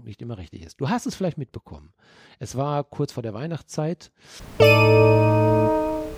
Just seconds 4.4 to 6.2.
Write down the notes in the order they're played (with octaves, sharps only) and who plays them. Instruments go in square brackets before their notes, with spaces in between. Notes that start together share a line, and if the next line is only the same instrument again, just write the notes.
[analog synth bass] A2 [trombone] D#4 [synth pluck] A4 D5 D#7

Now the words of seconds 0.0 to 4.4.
nicht immer richtig ist. Du hast es vielleicht mitbekommen. Es war kurz vor der Weihnachtszeit,